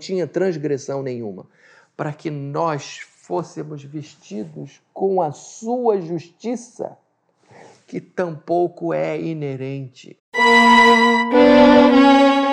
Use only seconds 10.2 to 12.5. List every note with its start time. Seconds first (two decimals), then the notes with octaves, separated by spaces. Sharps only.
10.35 A#3 B5 B6
11.32 B3 D4 C5
11.92 C#4 C#5